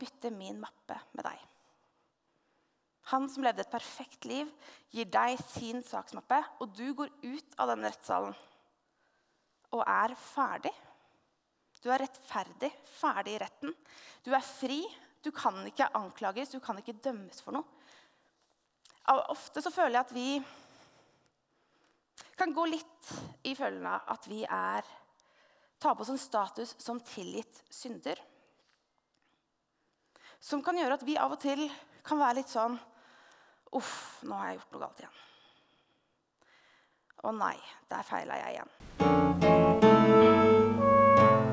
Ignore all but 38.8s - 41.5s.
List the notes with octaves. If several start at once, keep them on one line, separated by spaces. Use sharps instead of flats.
F2 D3 C#4 A#4
E3 A3 C#4 F4 D#5
C3 G#3 A3 D#4 E4 A4
G#2 A#3 A#4
C#5
A2 C3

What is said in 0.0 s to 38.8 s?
bytte min mappe med deg.' Han som levde et perfekt liv, gir deg sin saksmappe, og du går ut av denne rettssalen og er ferdig. Du er rettferdig, ferdig i retten. Du er fri. Du kan ikke anklages, du kan ikke dømmes for noe. Ofte så føler jeg at vi kan gå litt i følelsen av at vi er tar på oss en status som tilgitt synder. Som kan gjøre at vi av og til kan være litt sånn Uff, nå har jeg gjort noe galt igjen. Å nei, der feila jeg igjen.